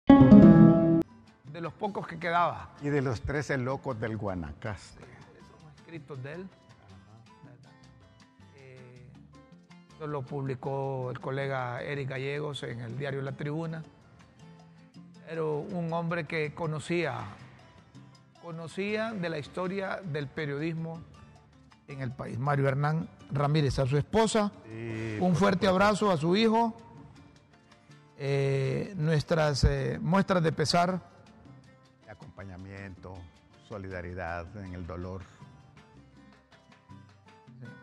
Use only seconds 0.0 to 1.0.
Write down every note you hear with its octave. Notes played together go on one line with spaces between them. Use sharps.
C#4
C3
G#3
E3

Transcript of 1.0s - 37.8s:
de los pocos que quedaba. Y de los 13 locos del Guanacaste. Esos escritos de él. Lo publicó el colega Eric Gallegos en el diario La Tribuna. Era un hombre que conocía, conocía de la historia del periodismo en el país. Mario Hernán Ramírez, a su esposa, Sí, un fuerte abrazo a su hijo, eh, nuestras eh, muestras de pesar acompañamiento, solidaridad en el dolor.